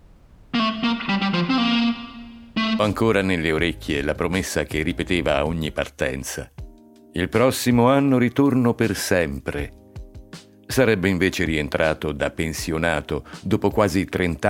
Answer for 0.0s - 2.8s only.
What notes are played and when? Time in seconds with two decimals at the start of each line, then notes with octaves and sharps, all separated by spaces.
0.55 A#3
0.60 A3
0.84 A#3
1.09 G3
1.22 G3
1.34 F3
1.50 C4
1.58 A#3
2.57 A3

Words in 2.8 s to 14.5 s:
ancora nelle orecchie la promessa che ripeteva a ogni partenza. Il prossimo anno ritorno per sempre. Sarebbe invece rientrato da pensionato dopo quasi 30